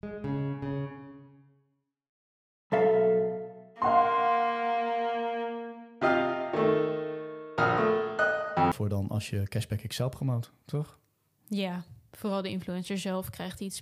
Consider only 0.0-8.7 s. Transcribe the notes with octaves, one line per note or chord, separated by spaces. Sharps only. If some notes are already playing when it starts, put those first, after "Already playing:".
G#3
C#3
C#3
B1 B2 A4 E5 F5
A#3 F5 F#5 C6
C3 F4 D#5 F5
D#3 A3
A#1 D#6 F6
A3
D#5 F#6
F2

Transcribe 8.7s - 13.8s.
voor dan als je Cashback Excel promoot, toch? Ja, vooral de influencer zelf krijgt iets